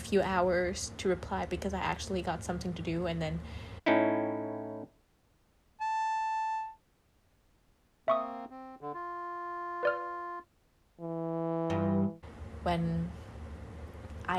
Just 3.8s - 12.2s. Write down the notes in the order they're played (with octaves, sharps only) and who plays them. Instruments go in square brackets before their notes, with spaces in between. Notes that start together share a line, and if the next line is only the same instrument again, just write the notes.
[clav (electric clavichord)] A2 C#4 D#4 E4
[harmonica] A5
[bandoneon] A#3 C4 [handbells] E5 C#6 D#6
[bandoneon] C4
D3
F4
[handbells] B4 D5 F6
[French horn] E3
[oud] G2 F4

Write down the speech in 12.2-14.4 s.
when I